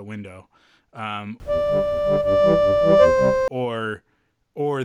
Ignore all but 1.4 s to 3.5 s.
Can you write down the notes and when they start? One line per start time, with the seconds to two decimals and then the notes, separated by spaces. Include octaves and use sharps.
1.48 E2 D5
1.68 D3 G3
1.87 E2
2.05 D3 G3
2.23 G2 D5
2.42 E3 G3
2.61 G2
2.81 E3 G3
2.99 E2 C5
3.18 C3 G3